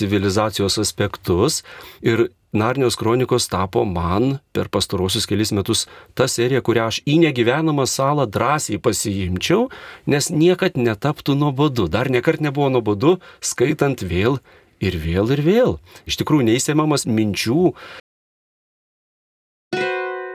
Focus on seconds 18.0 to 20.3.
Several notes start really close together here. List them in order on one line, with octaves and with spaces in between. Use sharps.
F#4 B4 C5